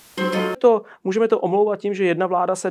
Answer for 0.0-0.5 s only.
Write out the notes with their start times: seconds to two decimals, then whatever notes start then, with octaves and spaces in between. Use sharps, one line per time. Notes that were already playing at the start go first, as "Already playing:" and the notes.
0.17 F#3 C4
0.32 F#3 F4 A4 D#5